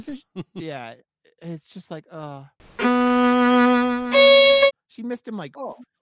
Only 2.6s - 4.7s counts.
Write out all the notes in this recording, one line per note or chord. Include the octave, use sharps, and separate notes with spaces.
B3
C#5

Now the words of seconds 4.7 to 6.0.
she missed him like Oh.